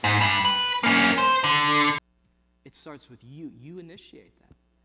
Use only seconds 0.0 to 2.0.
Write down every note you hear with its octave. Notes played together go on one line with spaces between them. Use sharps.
G#2
G2
B4
A#3 C#4
C5
D3